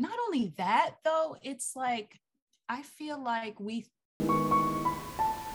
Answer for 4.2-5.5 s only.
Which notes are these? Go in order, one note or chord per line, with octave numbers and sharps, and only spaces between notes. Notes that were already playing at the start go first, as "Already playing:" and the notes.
Already playing: D#3 G#3 B3 E4
C#6
C#6
B5
A5